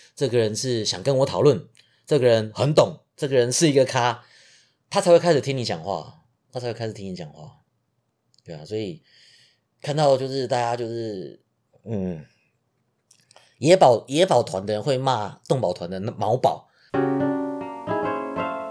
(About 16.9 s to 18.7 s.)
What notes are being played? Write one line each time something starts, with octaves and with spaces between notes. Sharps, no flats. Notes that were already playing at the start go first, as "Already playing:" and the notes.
C#3 F#4 G4 A#4
D4
A#3
D#4 E4 G#4
C#4 E4 C5 C#5
A3 C5 E5 F5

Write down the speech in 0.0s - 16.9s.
这个人是想跟我讨论。这个人很懂，这个人是一个咖，他才会开始听你讲话，他才会开始听你讲话，对啊，所以看到就是大家就是嗯，野保野保团的人会骂动保团的毛宝，